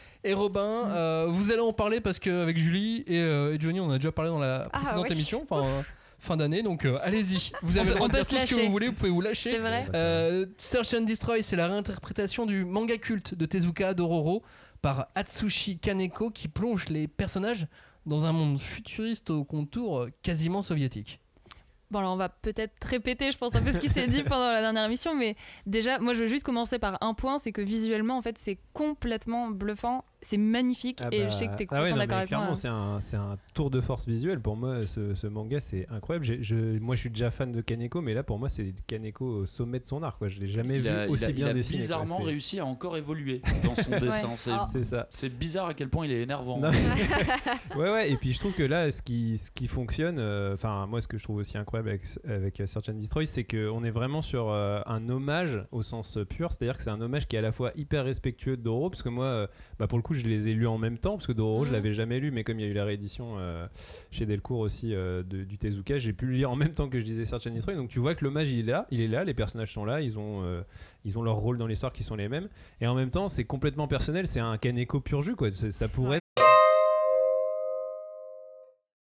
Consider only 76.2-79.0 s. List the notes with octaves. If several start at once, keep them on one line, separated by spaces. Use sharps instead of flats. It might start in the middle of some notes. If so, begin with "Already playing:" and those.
C5 D#5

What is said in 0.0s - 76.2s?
et Robin. Euh, vous allez en parler parce qu'avec Julie et, euh, et Johnny, on en a déjà parlé dans la Ah, précédente ouais. émission. Enfin, euh, fin d'année, donc euh, allez-y. Vous avez On le droit de dire tout ce que vous voulez, vous pouvez vous lâcher. C'est vrai. Euh, Search and Destroy, c'est la réinterprétation du manga culte de Tezuka Dororo par Atsushi Kaneko qui plonge les personnages dans un monde futuriste au contour euh, quasiment soviétique. Bon, alors on va peut-être répéter, je pense, un peu ce qui s'est dit pendant la dernière émission, mais déjà, moi je veux juste commencer par un point c'est que visuellement, en fait, c'est complètement bluffant, c'est magnifique, Ah et bah, je sais que t'es ah ouais, d'accord avec clairement, moi. c'est un, c'est un tour de force visuel. Pour moi, ce, ce manga, c'est incroyable. Je, moi, je suis déjà fan de Kaneko, mais là, pour moi, c'est Kaneko au sommet de son art. Quoi. Je l'ai jamais Il vu a, il aussi a- bien il a dessiné. bizarrement réussi à encore évoluer dans son dessin. Ouais. C'est, Ah. C'est ça. c'est bizarre à quel point il est énervant. Non, ouais, ouais, et puis je trouve que là, ce qui, ce qui fonctionne, euh, enfin, moi, ce que je trouve aussi incroyable avec, avec euh, Search and Destroy, c'est qu'on est vraiment sur euh, un hommage au sens pur, c'est-à-dire que c'est un hommage qui est à la fois hyper respectueux de Dororo, parce que moi, euh, bah, pour le coup, je les ai lus en même temps, parce que Dororo, je Mhm. l'avais jamais lu, mais comme il y a eu la réédition euh, chez Delcourt aussi euh, de- du Tezuka, j'ai pu le lire en même temps que je disais Search and Destroy, donc tu vois que l'hommage, il est là, il est là, les personnages sont là, ils ont, euh, ils ont leur rôle dans l'histoire qui sont les mêmes, et en même temps, c'est complètement personnel, c'est un Kaneko pur jus, quoi. Ça pourrait Ouais.